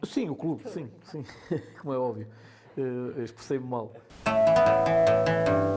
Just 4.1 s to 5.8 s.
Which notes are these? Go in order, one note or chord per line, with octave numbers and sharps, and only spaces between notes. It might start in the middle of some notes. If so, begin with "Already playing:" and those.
A2 A3
E3
B3
A2
E3
A2
E3
G2